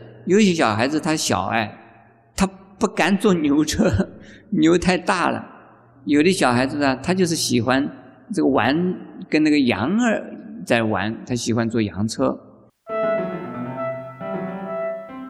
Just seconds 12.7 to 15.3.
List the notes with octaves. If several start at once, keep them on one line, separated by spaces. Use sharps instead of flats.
A3 E5
G#3
F#3
F3
B2
B2
C3
E5
G3 E5
F#3
G3
E5
C4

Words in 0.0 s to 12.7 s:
有些小孩子他小哎，他不敢坐牛车，牛太大了。有的小孩子呢，他就是喜欢这个玩跟那个羊儿。在玩，他喜欢坐洋车。